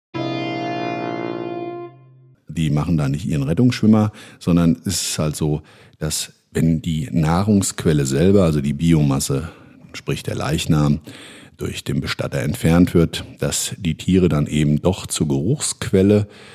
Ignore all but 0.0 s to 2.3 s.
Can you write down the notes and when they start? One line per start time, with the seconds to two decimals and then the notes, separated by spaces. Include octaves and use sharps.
0.15 A#1 C3 E4 F4 D#5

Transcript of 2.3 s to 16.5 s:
die machen da nicht ihren Rettungsschwimmer, sondern es ist halt so, dass wenn die Nahrungsquelle selber, also die Biomasse, sprich der Leichnam, durch den Bestatter entfernt wird, dass die Tiere dann eben doch zur Geruchsquelle